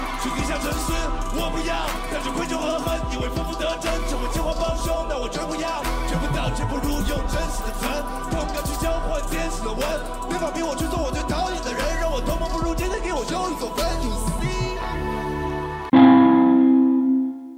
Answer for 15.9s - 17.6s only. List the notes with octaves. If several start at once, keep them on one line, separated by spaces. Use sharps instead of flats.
C4 E4 F5 G#5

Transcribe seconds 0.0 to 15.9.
去地下城市，我不要带着愧疚和恨，以为负负得正，成为计划帮凶，但我绝不要，绝不道歉，不如用真实的诚，痛感去交换天使的吻，没法逼我去做我最讨厌的人，让我同盟不如今天给我修一座坟。